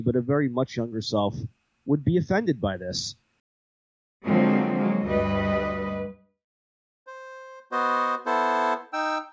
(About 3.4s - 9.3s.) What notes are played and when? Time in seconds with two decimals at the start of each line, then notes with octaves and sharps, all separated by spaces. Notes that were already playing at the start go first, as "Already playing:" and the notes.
4.27 D3 F3 F#3 G#3 A#3 C4
4.77 F#3 G#3 A#3
5.08 D2 G2 G3 B4 D#5
7.07 C5
7.72 B3 F#4 C5 D#5
8.26 B3 E4 A4 C5
8.93 D#4 G5 E6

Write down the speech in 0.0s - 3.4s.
But a very much younger self would be offended by this.